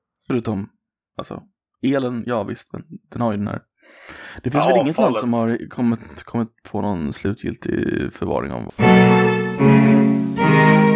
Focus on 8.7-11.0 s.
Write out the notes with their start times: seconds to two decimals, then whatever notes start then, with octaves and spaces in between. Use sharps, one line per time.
8.80 B2 F#3 A#3 A4
9.60 C#3 F#3 A3
10.39 C3 D#3 G#3 A#4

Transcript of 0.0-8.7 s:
Förutom, alltså, elen, ja visst, men den har ju den här. Det finns ja, väl inget land som har kommit, kommit på någon slutgiltig förvaring av